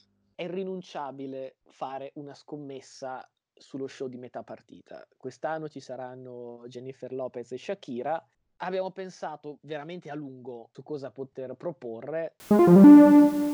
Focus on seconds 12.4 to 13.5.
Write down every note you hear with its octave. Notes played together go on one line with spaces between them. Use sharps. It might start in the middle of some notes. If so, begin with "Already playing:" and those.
G#3
F4
F3
G3
D4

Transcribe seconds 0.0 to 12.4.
È irrinunciabile fare una scommessa sullo show di metà partita. Quest'anno ci saranno Jennifer Lopez e Shakira. Abbiamo pensato veramente a lungo su cosa poter proporre.